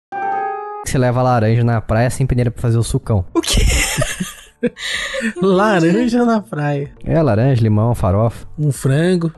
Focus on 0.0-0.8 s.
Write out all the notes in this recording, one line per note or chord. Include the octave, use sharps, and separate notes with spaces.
G4
A4
G#4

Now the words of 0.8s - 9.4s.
que você leva laranja na praia sem peneira pra fazer o sucão. O quê? Laranja na praia. É, laranja, limão, farofa, Um frango.